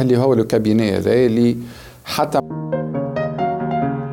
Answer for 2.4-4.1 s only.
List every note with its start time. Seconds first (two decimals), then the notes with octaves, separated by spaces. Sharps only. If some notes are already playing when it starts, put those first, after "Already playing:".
Already playing: D#2
2.50 D#3
2.72 D#2 C5
2.94 C#3 C#5
3.16 D#2 D#5
3.38 F#3 F5
3.60 D#2
3.71 F5
3.82 C#3